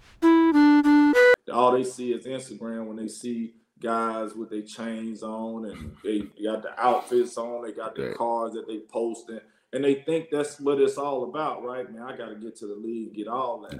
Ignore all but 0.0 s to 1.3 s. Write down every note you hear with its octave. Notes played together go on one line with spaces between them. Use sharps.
E4
D4
D4
B4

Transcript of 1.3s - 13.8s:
All they see is Instagram when they see guys with their chains on and they got the outfits on, they got their cars that they posting, and they think that's what it's all about, right? Man, I got to get to the league, get all that.